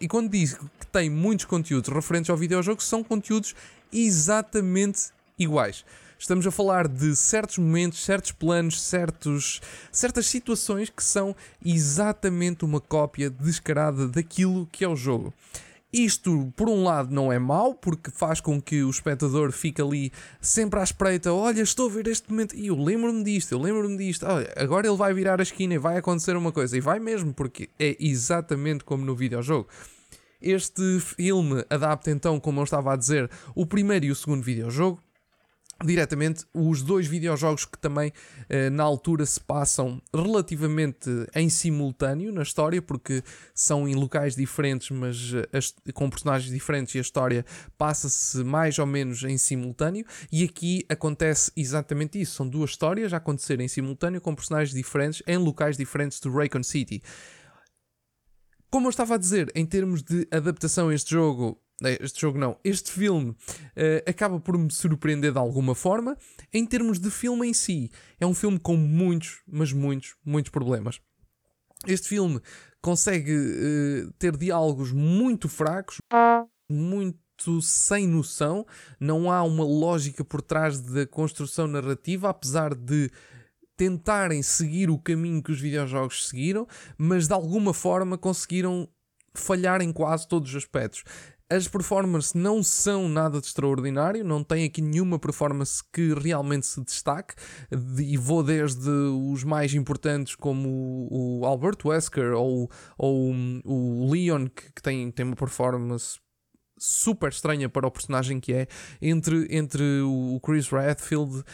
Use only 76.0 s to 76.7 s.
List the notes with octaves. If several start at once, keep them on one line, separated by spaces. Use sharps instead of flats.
A#3